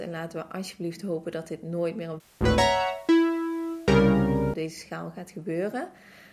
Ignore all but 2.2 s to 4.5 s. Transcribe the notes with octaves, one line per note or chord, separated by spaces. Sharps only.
G#1 D2 A2 B4
C#5 E5 F#5 A#5
E4
C2 C#3 G3 A#4